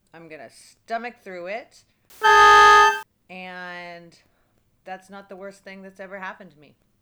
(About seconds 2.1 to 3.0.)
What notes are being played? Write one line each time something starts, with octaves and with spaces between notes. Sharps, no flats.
G#4 A5 G6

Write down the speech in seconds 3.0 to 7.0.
and that's not the worst thing that's ever happened to me.